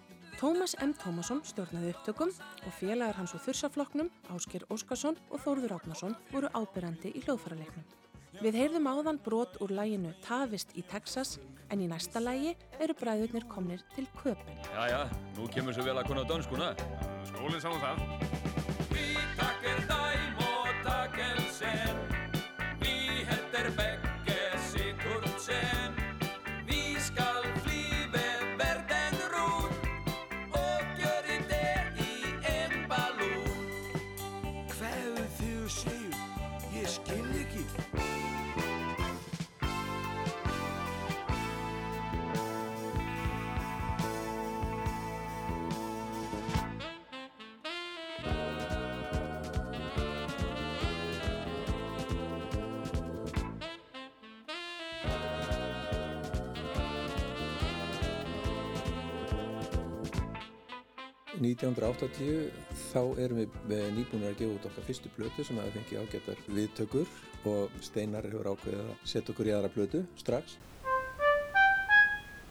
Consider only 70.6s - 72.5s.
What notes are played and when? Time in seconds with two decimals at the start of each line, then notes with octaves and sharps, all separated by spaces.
70.85 C5
71.20 D5
71.55 G5
71.90 G#5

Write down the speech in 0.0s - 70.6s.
Tómas M. Tómasson stjórnaði upptökum og félagar hans úr þursaflokknum, Ásker Óskarsson og Þórður Átnason voru ábyrrandi í hljóðfæraleiknum. Við heyrðum áðan brot úr læginu Tavist í Texas en í næsta lægi eru bræðurnir komnir til Köpen. Jæja, nú kemur svo vel að kona dönskuna. Skólinn sá um það. 1980 þá erum við með nýbúinir að gefa út okkar fyrstu plötu sem að fengi ágættar viðtökur og Steinar hefur ákveðið að setja okkur í aðra plötu strax.